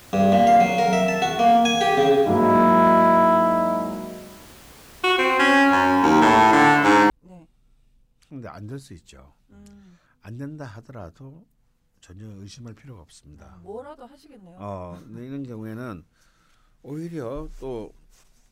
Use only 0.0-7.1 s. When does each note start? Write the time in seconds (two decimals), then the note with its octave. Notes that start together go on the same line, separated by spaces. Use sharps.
0.13 G2
0.32 A#2
0.47 F5
0.60 F#3
0.78 A#4
0.93 E5
1.08 A5
1.22 F#4
1.39 A#3
1.65 G#5
1.81 G4
1.98 C#3
2.26 G#2 F#3 A#3 E4
5.04 F#4
5.18 C4
5.39 C#4
5.72 F#2
6.03 D#2
6.21 A2
6.53 D3
6.84 G#2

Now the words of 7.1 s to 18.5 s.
네. 근데 안될수 있죠. 음, 안 된다 하더라도 전혀 의심할 필요가 없습니다. 뭐라도 하시겠네요. 어, 근데 이런 경우에는 오히려 또